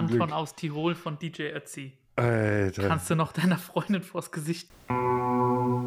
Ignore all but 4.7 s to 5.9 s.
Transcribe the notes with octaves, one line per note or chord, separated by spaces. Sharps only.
B2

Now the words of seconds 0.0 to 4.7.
Anton Glück. aus Tirol von DJ Ötzi. Alter. Kannst du noch deiner Freundin vors Gesicht